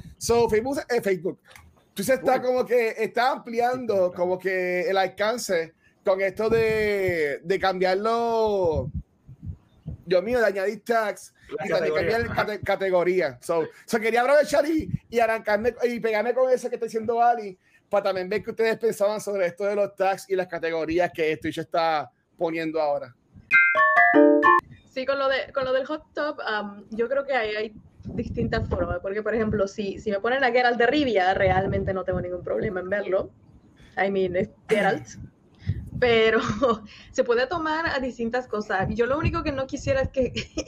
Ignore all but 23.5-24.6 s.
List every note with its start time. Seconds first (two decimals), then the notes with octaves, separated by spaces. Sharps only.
23.51 F6 G6 C7 D7 D#7
23.75 D#5 C#6 A6
23.96 F5 D6 G#6 A6 B6
24.14 D4 E4 A4 D5
24.43 F4 A5 C6 C#6 A6